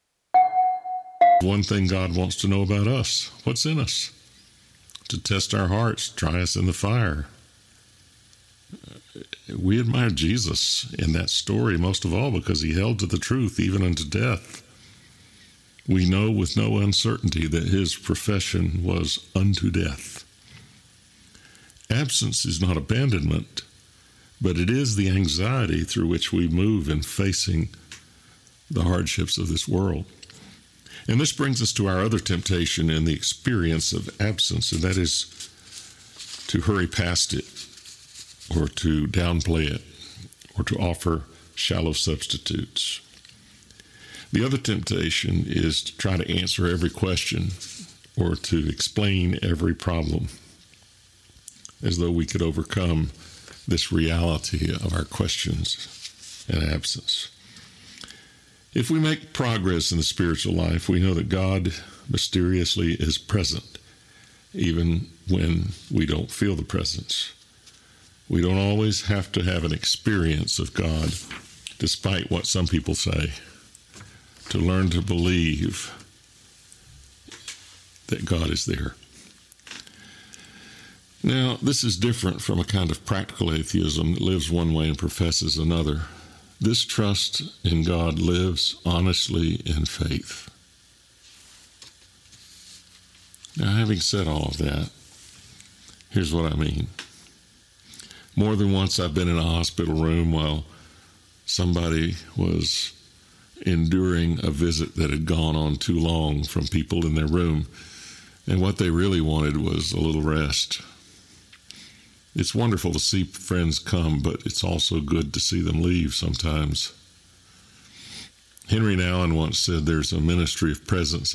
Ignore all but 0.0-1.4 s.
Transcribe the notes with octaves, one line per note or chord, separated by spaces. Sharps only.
F#5
F5